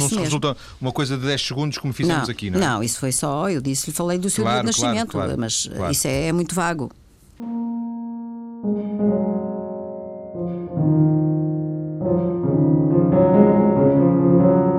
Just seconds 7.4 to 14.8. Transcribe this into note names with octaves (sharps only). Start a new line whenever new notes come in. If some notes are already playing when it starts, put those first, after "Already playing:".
Already playing: A#3
G#3
G#3
F#3
F3
F3
D#3
F#3
F3
C#3
D#3
F3
F#3
G#3
G#3
C#3
F3
F3
F3
F#3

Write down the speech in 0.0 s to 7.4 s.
não se mesmo. resulta uma coisa de 10 segundos como fizemos não, aqui, não é? Não, isso foi só, eu disse-lhe, falei do seu claro, dia de nascimento, claro, mas isso é, é, muito vago.